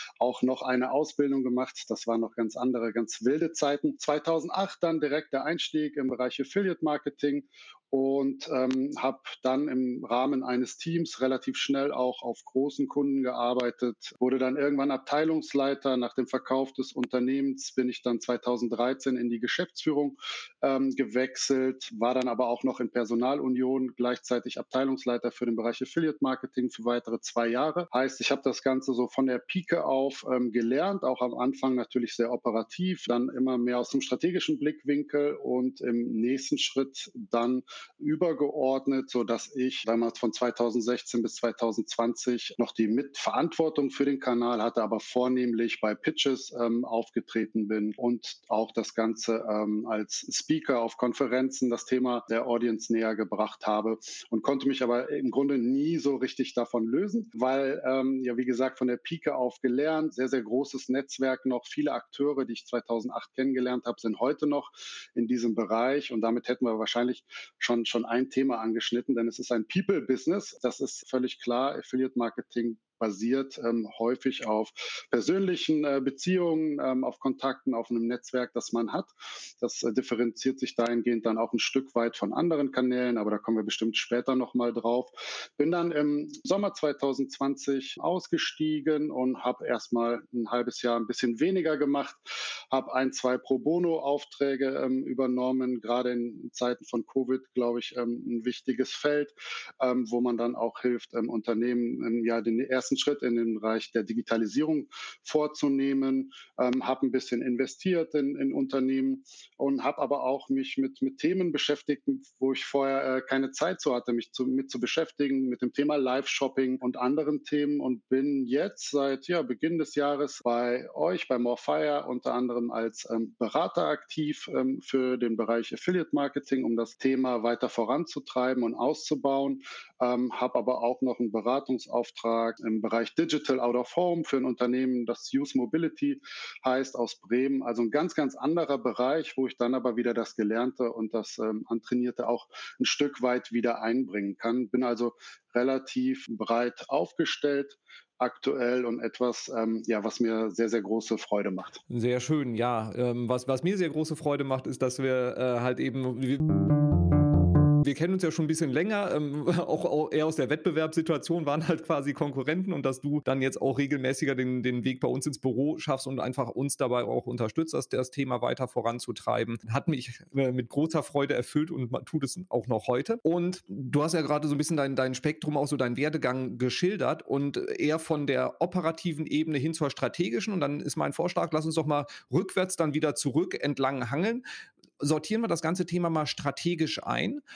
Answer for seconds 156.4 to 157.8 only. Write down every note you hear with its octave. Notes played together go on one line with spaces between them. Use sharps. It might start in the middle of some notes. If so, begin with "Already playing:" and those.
Already playing: D#3
G2
D3
F2
D3
F2
D3